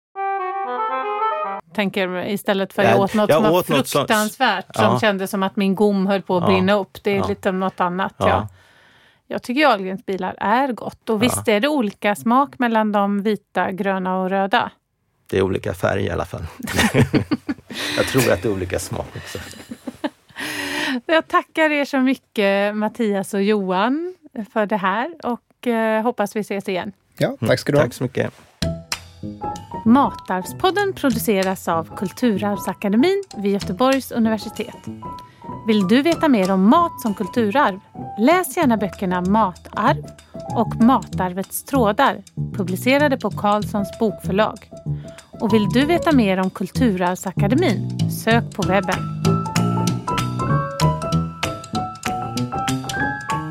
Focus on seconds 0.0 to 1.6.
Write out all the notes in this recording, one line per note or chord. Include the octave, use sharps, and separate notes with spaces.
G4
F#4
G4
B3
A4
C4
G#4
A4
D#5
G3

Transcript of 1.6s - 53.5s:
Tänker istället för Ja, jag åt något jag som var åt något som- fruktansvärt. Som, Ja. kändes som att min gom höll på att Ja. brinna upp. Det är Ja. lite något annat. Ja. Ja. Jag tycker Ahlgrens bilar är gott. Och visst är det olika smak mellan de vita, gröna och röda. Det är olika färg i alla fall. jag tror att det är olika smak också. Jag tackar er så mycket Mattias och Johan för det här och eh, hoppas vi ses igen. Ja, tack ska du ha. Tack så mycket. Matarvspodden produceras av Kulturarvsakademin vid Göteborgs universitet. Vill du veta mer om mat som kulturarv? Läs gärna böckerna Matarv och Matarvets trådar publicerade på Carlssons bokförlag. Och vill du veta mer om Kulturarvsakademin? Sök på webben.